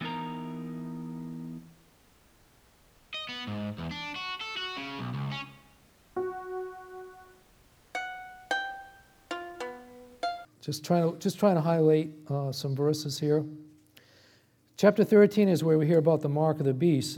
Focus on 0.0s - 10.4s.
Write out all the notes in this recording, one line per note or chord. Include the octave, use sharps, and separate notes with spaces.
E3 B3 D#4 A#4 A#5
D#5
B3
G#2
E2
D4
F#4
A4
F#4
C#3
B1
C#2
C#4
F#4
F#5
G5
F4
B3
F5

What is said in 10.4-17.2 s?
just trying to just trying to highlight uh, some verses here. Chapter 13 is where we hear about the mark of the beast.